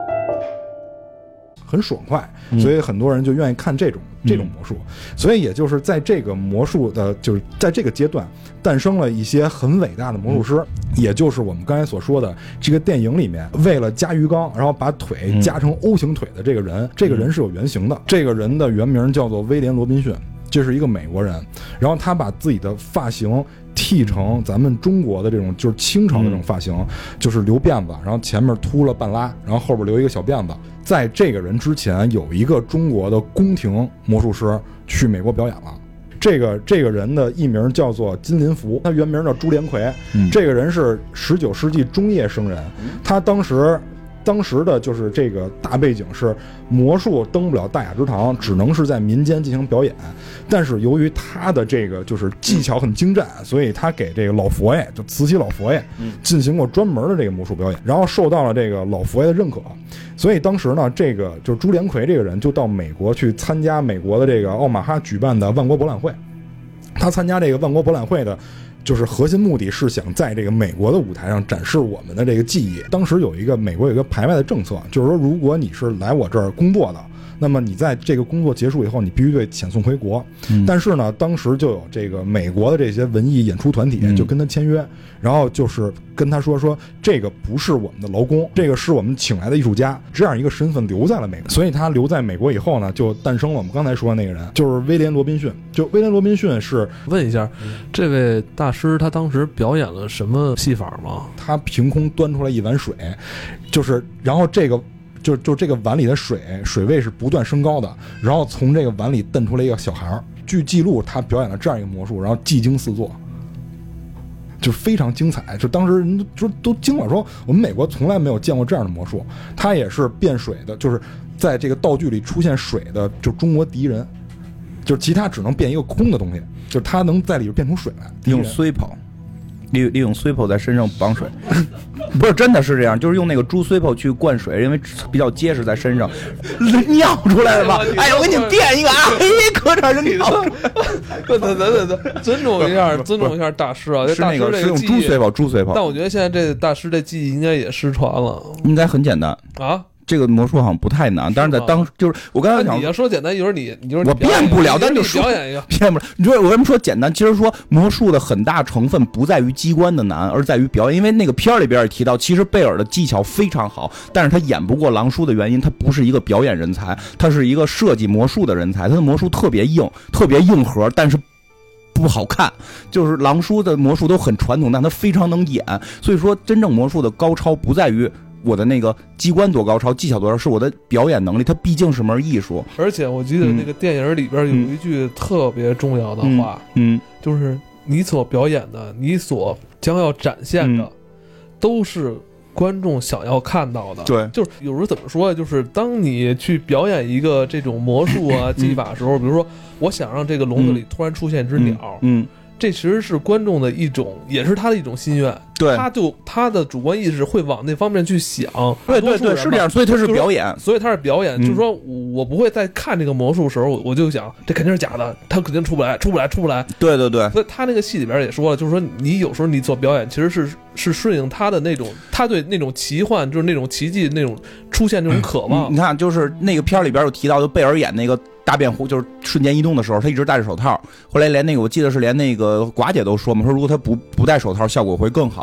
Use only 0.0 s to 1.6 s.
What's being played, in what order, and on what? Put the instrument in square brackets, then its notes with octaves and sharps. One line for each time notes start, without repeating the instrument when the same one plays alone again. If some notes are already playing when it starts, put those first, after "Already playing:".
Already playing: [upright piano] F5 G5
E5
D5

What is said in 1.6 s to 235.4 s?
很爽快，所以很多人就愿意看这种这种魔术。所以也就是在这个魔术的，就是在这个阶段，诞生了一些很伟大的魔术师，也就是我们刚才所说的这个电影里面，为了加鱼缸，然后把腿加成 O 型腿的这个人，这个人是有原型的，这个人的原名叫做威廉·罗宾逊。这是一个美国人，然后他把自己的发型剃成咱们中国的这种，就是清朝的这种发型，就是留辫子，然后前面秃了半拉，然后后边留一个小辫子。在这个人之前，有一个中国的宫廷魔术师去美国表演了。这个这个人的艺名叫做金林福，他原名叫朱连魁。嗯这个人是十九世纪中叶生人，他当时。当时的就是这个大背景是魔术登不了大雅之堂，只能是在民间进行表演。但是由于他的这个就是技巧很精湛，所以他给这个老佛爷，就慈禧老佛爷，进行过专门的这个魔术表演，然后受到了这个老佛爷的认可。所以当时呢，这个就是朱连魁这个人就到美国去参加美国的这个奥马哈举办的万国博览会。他参加这个万国博览会的，就是核心目的是想在这个美国的舞台上展示我们的这个技艺。当时有一个美国有一个排外的政策，就是说如果你是来我这儿工作的，那么你在这个工作结束以后，你必须得遣送回国。但是呢，当时就有这个美国的这些文艺演出团体就跟他签约，然后就是跟他说说这个不是我们的劳工，这个是我们请来的艺术家，这样一个身份留在了美国。所以他留在美国以后呢，就诞生了我们刚才说的那个人，就是威廉·罗宾逊。就威廉·罗宾逊是问一下，这位大师他当时表演了什么戏法吗？他凭空端出来一碗水，就是然后这个。就就这个碗里的水水位是不断升高的，然后从这个碗里瞪出来一个小孩儿。据记录，他表演了这样一个魔术，然后技惊四座，就非常精彩。就当时人就都惊了，说我们美国从来没有见过这样的魔术。他也是变水的，就是在这个道具里出现水的，就中国第一人。就是其他只能变一个空的东西，就是他能在里边变出水来。用人 Swipo，利利用 Swipo 在身上绑水，不是真的是这样，就是用那个猪 Swipo 去灌水，因为 比较结实在身上，尿出来了吧？哎，我给你们垫一个啊，嘿，搁这儿就尿出来等等等等，尊重一下，尊重一下大师啊！是那个是用猪 Swipo，猪但 Swipo，我觉得现在这大师这技艺应该也失传了应该很简单。啊！这个魔术好像不太难，但是在吗当就是我刚才想你要说简单，一会儿你你就是我变不了但你就说表演一个，变不了。你说我为什么说简单？其实说魔术的很大成分不在于机关的难，而在于表演。因为那个片儿里边也提到，其实贝尔的技巧非常好，但是他演不过狼叔的原因，他不是一个表演人才，他是一个设计魔术的人才。他的魔术特别硬，特别硬核，但是。不好看，就是狼叔的魔术都很传统，但他非常能演。所以说，真正魔术的高超不在于我的那个机关多高超，技巧多少，是我的表演能力。它毕竟是门艺术。而且我记得那个电影里边有一句特别重要的话，嗯就是你所表演的，你所将要展现的，嗯都是观众想要看到的。对就是有时候怎么说呀？就是当你去表演一个这种魔术啊、 技法的时候，比如说我想让这个笼子里突然出现一只鸟，嗯，这其实是观众的一种，也是他的一种心愿。对他就他的主观意识会往那方面去想。对对对，是这样，所以他是表演。所以他是表演，嗯就是说我不会在看这个魔术时候，我我就想这肯定是假的，他肯定出不来，出不来，出不来。对对对，所以他那个戏里边也说了，就是说你有时候你做表演其实是是顺应他的那种，他对那种奇幻，就是那种奇迹那种出现那种渴望你。看，就是那个片里边有提到，就贝尔演那个大变弧，就是瞬间移动的时候，他一直戴着手套。后来连那个我记得是连那个寡姐都说嘛，说如果他不不戴手套，效果会更好。